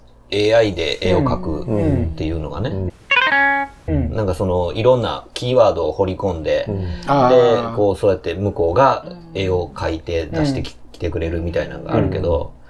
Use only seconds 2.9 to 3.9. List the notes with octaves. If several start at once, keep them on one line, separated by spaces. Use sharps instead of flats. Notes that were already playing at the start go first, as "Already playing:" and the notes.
C#5
B4
C5
D#4
C#4